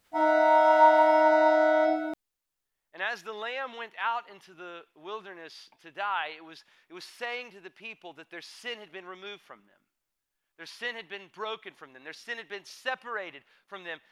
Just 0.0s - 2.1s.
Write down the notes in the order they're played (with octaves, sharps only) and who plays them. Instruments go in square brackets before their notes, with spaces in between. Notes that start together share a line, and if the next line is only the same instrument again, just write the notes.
[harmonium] D#4 E5 F#5 [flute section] A#5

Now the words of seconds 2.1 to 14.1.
And as the lamb went out into the wilderness to die, it was, it was saying to the people that their sin had been removed from them. Their sin had been broken from them. Their sin had been separated from them.